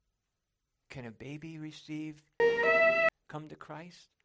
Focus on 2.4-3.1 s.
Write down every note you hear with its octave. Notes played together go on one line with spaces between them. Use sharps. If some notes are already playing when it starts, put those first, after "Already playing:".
Already playing: A#4
E5